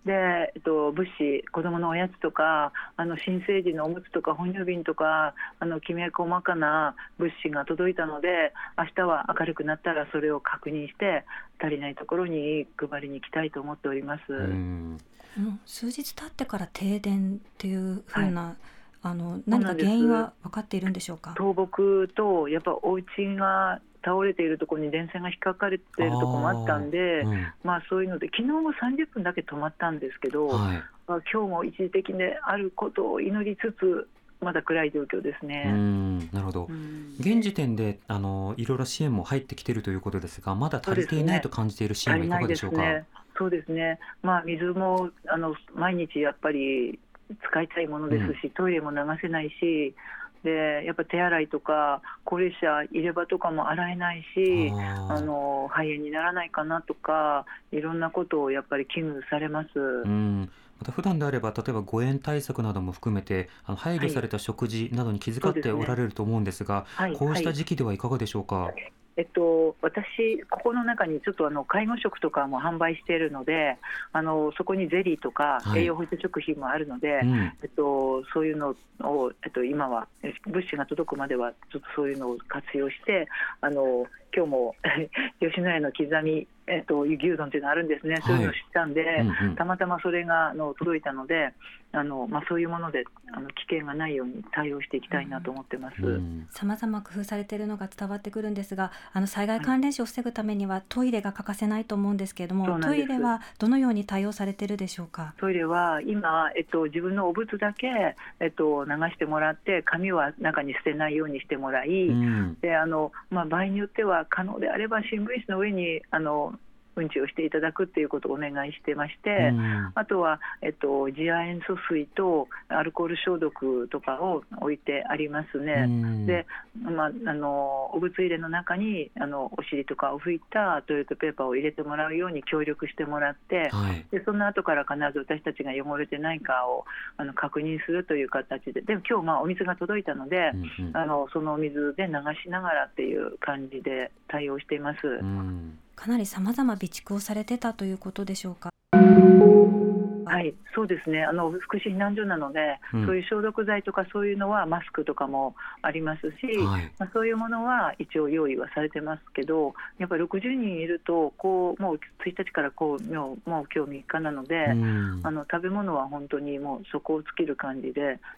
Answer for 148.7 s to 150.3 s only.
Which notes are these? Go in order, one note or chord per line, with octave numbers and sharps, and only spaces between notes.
F#3 G#3
F#3
G#4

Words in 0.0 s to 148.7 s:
でえっと、物資、子どものおやつとか、あの新生児のおむつとか、哺乳瓶とか、あのきめ細かな物資が届いたので、明日は明るくなったら、それを確認して、足りないところに配りに行きたいと思っております。うん。あの数日経ってから停電っていうふうな、あのう何か原因は分かっているんでしょうか？倒木と、やっぱお家 が倒れているところに電線が引っかかれているところもあったんで、うんまあそういうので、昨日も30分だけ止まったんですけど、はい。まあ今日も一時的であることを祈りつつ、まだ暗い状況ですうね。ん。なるほどう。ん現時点で、あの、いろいろ支援も入ってきているということですが、まだ足りていないと感じている支援はいかがでしょうか？そうですね。まあ水もあの毎日やっぱり使いたいものですし、トイレも流せないし。でやっぱ手洗いとか高齢者入れ歯とかも洗えないしあの肺炎にならないかなとかいろんなことをやっぱり危惧されます。うん。また普段であれば、例えば誤嚥対策なども含めて、あの配慮された食事などに気遣っておられると思うんですが、はいこうした時期ではいかがでしょうか？えっと、私、ここの中にちょっとあの介護食とかも販売しているので、あのそこにゼリーとかはい。栄養補助食品もあるので、うん。えっと、そういうのを、えっと、今はえ物資が届くまでは、ちょっとそういうのを活用して、あの今日も吉野家の刻み、えっと、牛丼っていうのあるんですね、そういうのを知ったんで、うんうん。たまたまそれがあの届いたので、あのまあ、そういうものであの危険がないように対応していきたいなと思ってます。うんさまざま工夫されているのが伝わってくるんですが、あの災害関連死を防ぐためにはトイレが欠かせないと思うんですけれども、トイレはどのように対応されているでしょうか？トイレは今、えっと、自分のお物だけ、えっと、流してもらって、紙は中に捨てないようにしてもらい、うん。であのまあ、場合によっては可能であれば新聞紙の上にあのうんちをしていただくっていうことをお願いしてまして、うんあとは、えっと、次亜塩素水とアルコール消毒とかを置いてありますね。うんで、まあ、あのお物入れの中にあのお尻とかを拭いたトイレットペーパーを入れてもらうように協力してもらって、はい。でその後から必ず私たちが汚れてないかをあの確認するという形で、でも今日まあお水が届いたので、うんうんあのそのお水で流しながらっていう感じで対応しています。うんかなりさまざま備蓄をされてたということでしょうか？